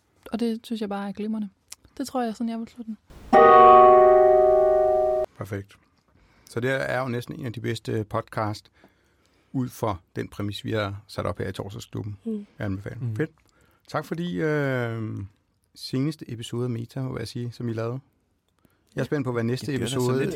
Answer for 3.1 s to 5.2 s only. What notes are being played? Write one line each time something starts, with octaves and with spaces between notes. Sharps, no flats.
F#4 G4 D#5 F#5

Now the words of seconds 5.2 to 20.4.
Perfekt. Så det er jo næsten en af de bedste podcast ud for den præmis, vi har sat op her i Torsdagsklubben. Mm. Jeg anbefaler. Mm. Mm. Fedt. Tak fordi øh, seneste episode af Meta, må jeg sige, som I lavede. Jeg er spændt på, hvad næste så episode lidt.